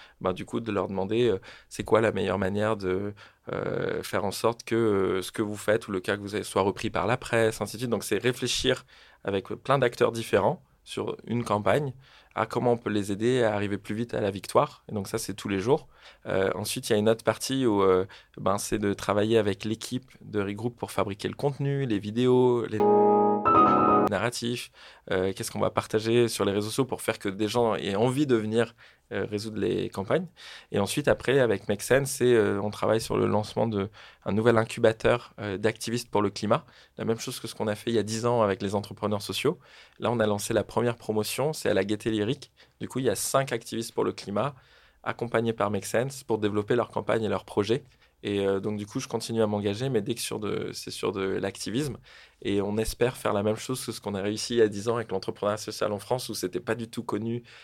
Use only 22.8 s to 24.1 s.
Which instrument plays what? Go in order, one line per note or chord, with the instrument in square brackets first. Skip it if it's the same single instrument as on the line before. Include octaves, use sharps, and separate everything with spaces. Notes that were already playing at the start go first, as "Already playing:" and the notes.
Already playing: [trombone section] A#2 G#3 D#4 G#4
[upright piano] E6
[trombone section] C#3 G#3 B3 D#4 F#4 [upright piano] D#6
[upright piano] E6
E6
D#6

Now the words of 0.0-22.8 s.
ben, du coup, de leur demander c'est quoi la meilleure manière de euh, faire en sorte que euh, ce que vous faites ou le cas que vous avez soit repris par la presse, ainsi de suite. Donc, c'est réfléchir avec plein d'acteurs différents sur une campagne à comment on peut les aider à arriver plus vite à la victoire. Et donc ça, c'est tous les jours. Euh, ensuite, il y a une autre partie où euh, ben, c'est de travailler avec l'équipe de Regroup pour fabriquer le contenu, les vidéos, les